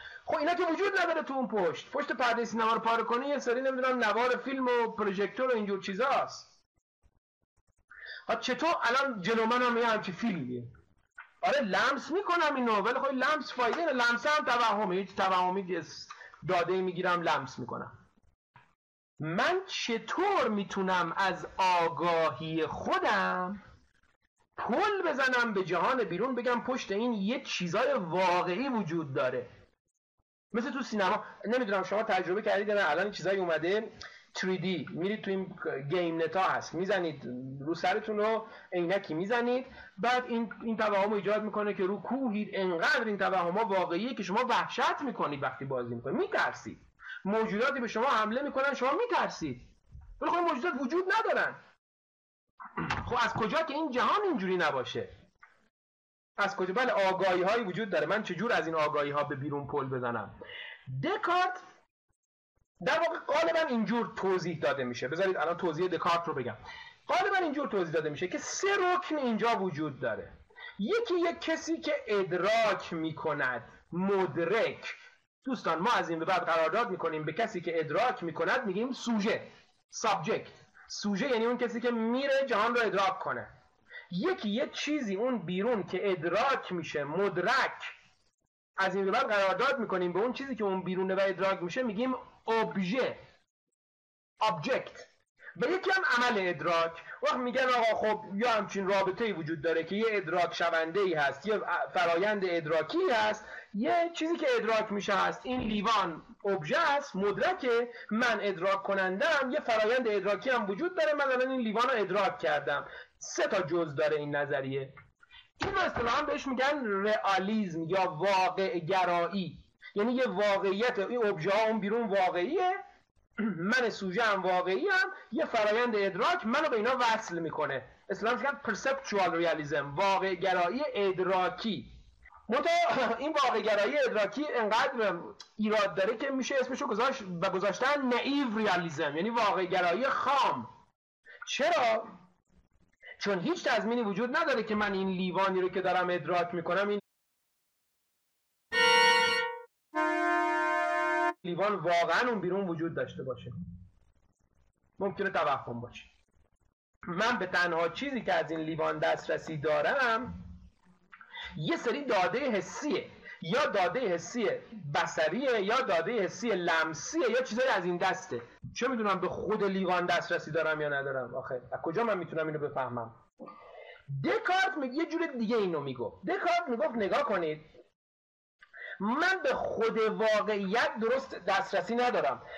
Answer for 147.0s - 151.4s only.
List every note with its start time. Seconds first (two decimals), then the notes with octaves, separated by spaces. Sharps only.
148.74 A#4 B4 A#5 C#6 F6 F#6
149.95 D#4 F4